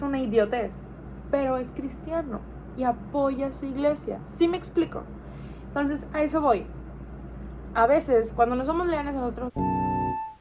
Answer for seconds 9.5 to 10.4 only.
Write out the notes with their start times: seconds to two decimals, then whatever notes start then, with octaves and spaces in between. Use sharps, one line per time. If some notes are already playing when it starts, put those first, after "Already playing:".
9.56 B1 F#2 C#3 A5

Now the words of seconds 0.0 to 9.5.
una idiotez. Pero es cristiano y apoya a su iglesia. ¿Sí me explico? Entonces, a eso voy. A veces, cuando no somos leones a nosotros